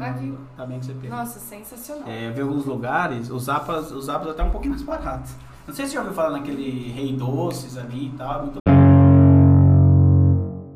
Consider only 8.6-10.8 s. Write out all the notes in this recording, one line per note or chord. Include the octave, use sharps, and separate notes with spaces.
F#2 C#3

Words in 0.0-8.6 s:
Aqui. Tá bem que você pegou. Nossa, sensacional. É, eu vi alguns lugares, os zapas, os zapas até um pouquinho mais baratos. Não sei se você já ouviu falar naquele Rei Doces ali e tal, é muito